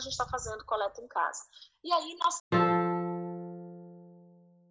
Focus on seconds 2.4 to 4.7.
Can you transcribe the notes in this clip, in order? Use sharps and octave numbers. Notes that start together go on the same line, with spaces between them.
F3 A4